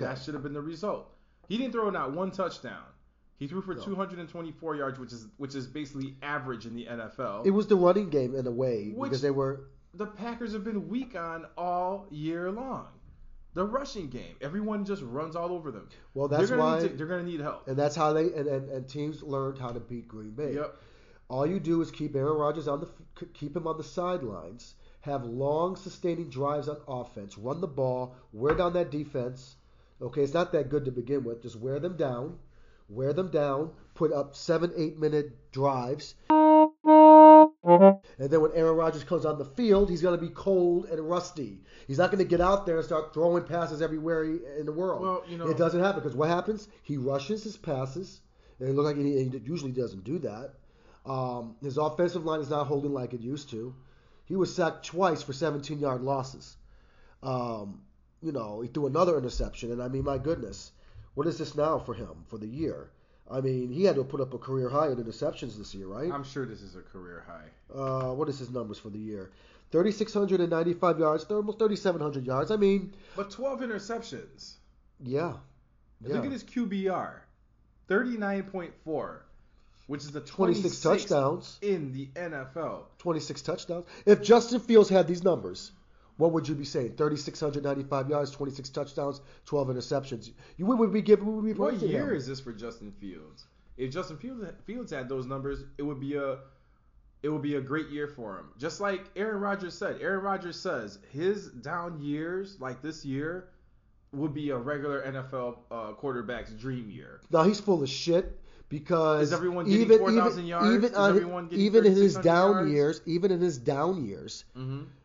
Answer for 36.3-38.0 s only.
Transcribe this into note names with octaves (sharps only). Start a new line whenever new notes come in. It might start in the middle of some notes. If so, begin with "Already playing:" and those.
Already playing: D#4
D#4
F3
G3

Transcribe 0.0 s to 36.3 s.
That should have been the result. He didn't throw not one touchdown. He threw for No. 224 yards, which is which is basically average in the NFL. It was the running game in a way Which- because they were the Packers have been weak on all year long. The rushing game, everyone just runs all over them. Well, that's they're gonna why- to, they're going to need help. and that's how they and, and, and teams learned how to beat Green Bay. Yep. All you do is keep Aaron Rodgers on the keep him on the sidelines, have long sustaining drives on offense, run the ball, wear down that defense. Okay, it's not that good to begin with. Just wear them down, wear them down, put up seven, eight minute drives,